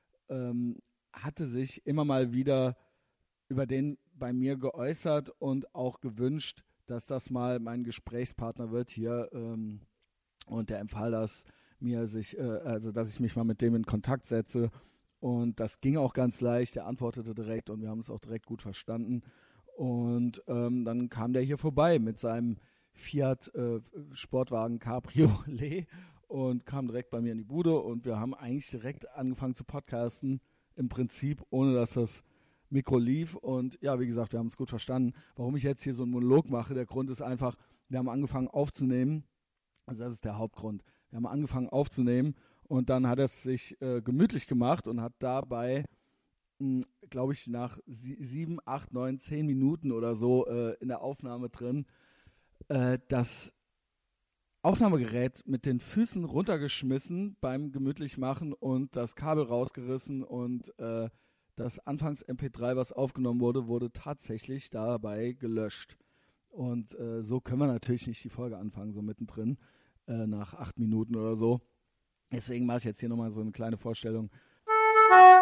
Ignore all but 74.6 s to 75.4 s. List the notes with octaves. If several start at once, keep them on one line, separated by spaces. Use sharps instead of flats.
A4
A4
F#4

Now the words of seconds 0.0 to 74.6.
ähm, hatte sich immer mal wieder über den bei mir geäußert und auch gewünscht, dass das mal mein Gesprächspartner wird hier ähm, und der empfahl das mir sich, äh, also dass ich mich mal mit dem in Kontakt setze und das ging auch ganz leicht. Er antwortete direkt und wir haben es auch direkt gut verstanden. Und ähm, dann kam der hier vorbei mit seinem Fiat äh, Sportwagen Cabriolet und kam direkt bei mir in die Bude und wir haben eigentlich direkt angefangen zu podcasten, im Prinzip, ohne dass das Mikro lief. Und ja, wie gesagt, wir haben es gut verstanden. Warum ich jetzt hier so einen Monolog mache, der Grund ist einfach, wir haben angefangen aufzunehmen. Also das ist der Hauptgrund. Wir haben angefangen aufzunehmen und dann hat er es sich äh, gemütlich gemacht und hat dabei, hm, glaube ich, nach sie sieben, acht, neun, zehn Minuten oder so äh, in der Aufnahme drin, äh, das Aufnahmegerät mit den Füßen runtergeschmissen beim gemütlich machen und das Kabel rausgerissen und äh, das Anfangs MP3, was aufgenommen wurde, wurde tatsächlich dabei gelöscht. Und äh, so können wir natürlich nicht die Folge anfangen, so mittendrin, äh, nach acht Minuten oder so. Deswegen mache ich jetzt hier nochmal so eine kleine Vorstellung.